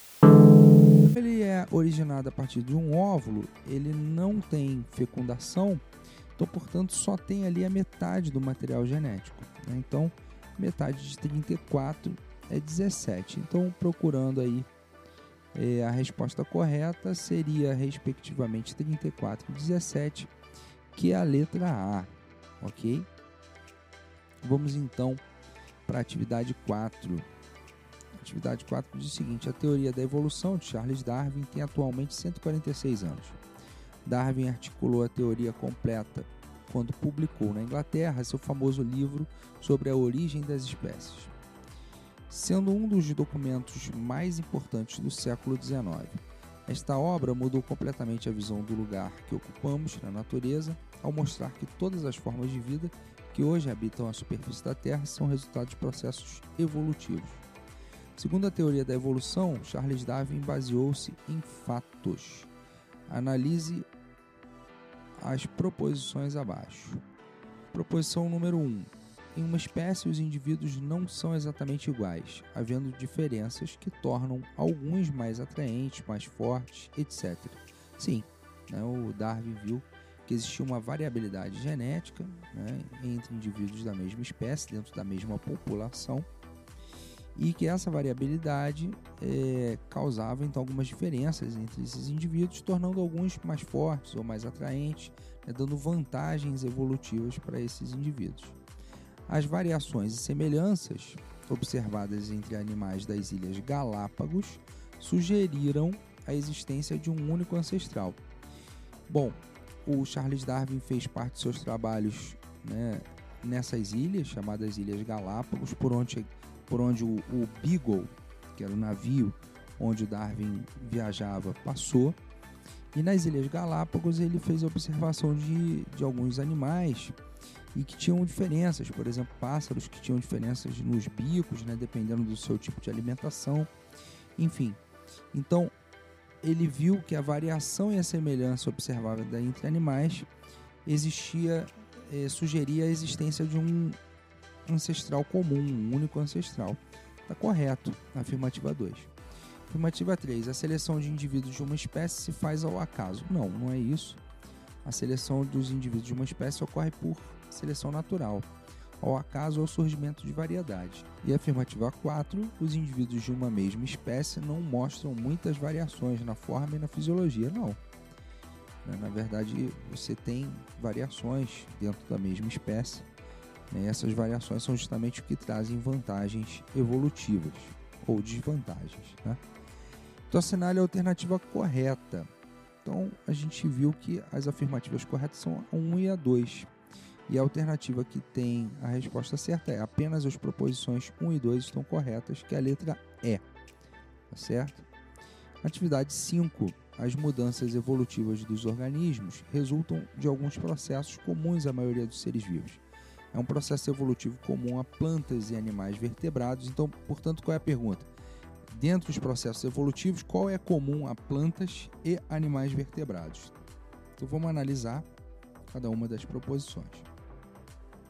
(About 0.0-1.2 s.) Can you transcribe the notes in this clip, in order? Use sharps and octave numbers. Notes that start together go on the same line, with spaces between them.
D3 E3 G#3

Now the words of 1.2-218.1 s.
ele é originado a partir de um óvulo, ele não tem fecundação, então, portanto, só tem ali a metade do material genético. Né? Então, metade de 34 é 17. Então, procurando aí é, a resposta correta seria, respectivamente, 34 e 17, que é a letra A, ok? Vamos então para a atividade 4. atividade 4 diz o seguinte: a teoria da evolução de Charles Darwin tem atualmente 146 anos. Darwin articulou a teoria completa quando publicou na Inglaterra seu famoso livro sobre a origem das espécies, sendo um dos documentos mais importantes do século XIX. Esta obra mudou completamente a visão do lugar que ocupamos na natureza, ao mostrar que todas as formas de vida que hoje habitam a superfície da Terra são resultado de processos evolutivos. Segundo a teoria da evolução, Charles Darwin baseou-se em fatos. Analise as proposições abaixo. Proposição número 1. Um, em uma espécie, os indivíduos não são exatamente iguais, havendo diferenças que tornam alguns mais atraentes, mais fortes, etc. Sim, né, o Darwin viu que existia uma variabilidade genética né, entre indivíduos da mesma espécie, dentro da mesma população, e que essa variabilidade é, causava então algumas diferenças entre esses indivíduos, tornando alguns mais fortes ou mais atraentes, né, dando vantagens evolutivas para esses indivíduos. As variações e semelhanças observadas entre animais das ilhas Galápagos sugeriram a existência de um único ancestral. Bom, o Charles Darwin fez parte de seus trabalhos né, nessas ilhas, chamadas Ilhas Galápagos, por onde, por onde o, o Beagle, que era o navio onde Darwin viajava, passou. E nas Ilhas Galápagos ele fez a observação de, de alguns animais e que tinham diferenças, por exemplo, pássaros que tinham diferenças nos bicos, né, dependendo do seu tipo de alimentação, enfim. Então, ele viu que a variação e a semelhança observável entre animais existia, eh, sugeria a existência de um ancestral comum, um único ancestral. Está correto, afirmativa 2. Afirmativa 3. A seleção de indivíduos de uma espécie se faz ao acaso. Não, não é isso. A seleção dos indivíduos de uma espécie ocorre por seleção natural, ao acaso ou surgimento de variedade. E afirmativa 4. Os indivíduos de uma mesma espécie não mostram muitas variações na forma e na fisiologia. Não. Na verdade, você tem variações dentro da mesma espécie né? Essas variações são justamente o que trazem vantagens evolutivas ou desvantagens. Né? Então assinale a alternativa correta. Então a gente viu que as afirmativas corretas são a 1 e a 2. E a alternativa que tem a resposta certa é apenas as proposições 1 e 2 estão corretas, que é a letra E. Tá certo? Atividade 5. As mudanças evolutivas dos organismos resultam de alguns processos comuns à maioria dos seres vivos é um processo evolutivo comum a plantas e animais vertebrados. Então, portanto, qual é a pergunta? Dentro dos processos evolutivos, qual é comum a plantas e animais vertebrados? Então, vamos analisar cada uma das proposições.